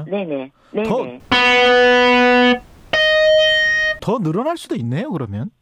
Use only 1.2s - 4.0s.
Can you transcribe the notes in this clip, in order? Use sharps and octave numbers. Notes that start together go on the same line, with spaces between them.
B3
D#5